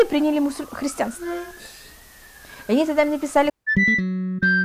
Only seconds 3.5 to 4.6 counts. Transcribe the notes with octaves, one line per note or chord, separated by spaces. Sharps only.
A6
G3 B6
A3
F#3
F#3 G6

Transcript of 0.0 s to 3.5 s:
приняли мусуль... христианство. И они тогда написали,